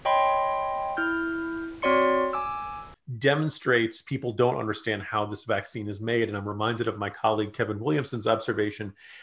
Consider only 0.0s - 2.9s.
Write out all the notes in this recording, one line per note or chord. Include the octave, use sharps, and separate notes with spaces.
C#5 D#5 G5 B5 C6
E4 F6 G6
C4 F#4 C#5 D5 C6 C#7
G#5 D6 E6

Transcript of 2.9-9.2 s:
demonstrates people don't understand how this vaccine is made. And I'm reminded of my colleague Kevin Williamson's observation